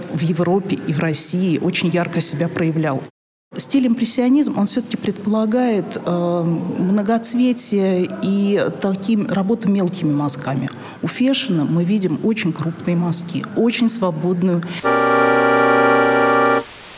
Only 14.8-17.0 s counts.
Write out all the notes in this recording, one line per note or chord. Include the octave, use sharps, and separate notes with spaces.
B2 C#4 G4 A#4 D5